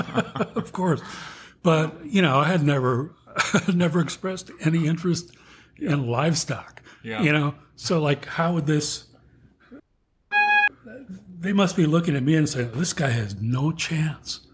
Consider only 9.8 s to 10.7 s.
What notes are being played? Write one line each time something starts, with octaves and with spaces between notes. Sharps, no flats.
G#5